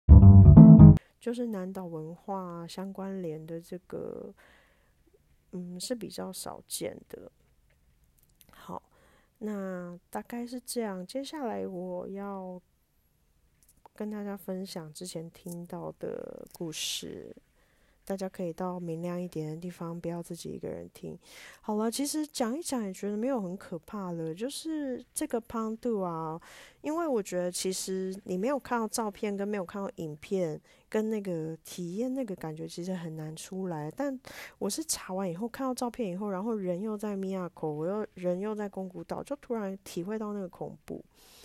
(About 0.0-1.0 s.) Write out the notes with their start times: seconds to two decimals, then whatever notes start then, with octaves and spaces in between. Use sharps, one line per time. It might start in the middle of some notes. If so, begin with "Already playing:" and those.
0.09 D1 D2 G2
0.22 F1 G2
0.41 F#1 D2
0.56 D#3 E3 A3 C4
0.78 F#1 D#3 G#3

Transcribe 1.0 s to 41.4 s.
就是南岛文化相关联的这个，嗯，是比较少见的。好，那大概是这样。接下来我要跟大家分享之前听到的故事。大家可以到明亮一点的地方，不要自己一个人听。好了，其实讲一讲也觉得没有很可怕了。就是这个胖度啊，因为我觉得其实你没有看到照片，跟没有看到影片，跟那个体验那个感觉，其实很难出来。但我是查完以后，看到照片以后，然后人又在米亚口，我又人又在宫古岛，就突然体会到那个恐怖。